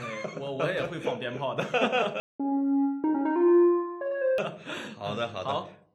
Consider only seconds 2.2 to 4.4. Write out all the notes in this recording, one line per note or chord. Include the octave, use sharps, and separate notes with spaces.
C#4
D#4
C#4
D#4
F4
C#5
C#5
C5